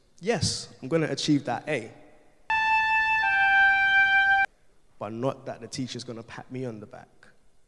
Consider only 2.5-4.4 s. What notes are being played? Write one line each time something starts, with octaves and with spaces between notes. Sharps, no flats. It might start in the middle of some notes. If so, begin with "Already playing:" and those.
Already playing: A5
G5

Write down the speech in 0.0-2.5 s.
yes, I'm going to achieve that A